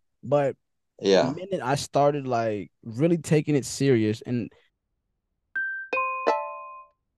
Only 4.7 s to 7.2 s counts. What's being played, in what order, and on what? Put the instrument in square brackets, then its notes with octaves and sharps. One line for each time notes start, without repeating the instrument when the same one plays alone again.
[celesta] G6
[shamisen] C5 [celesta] C6 D#7
[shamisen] D5 E5 A5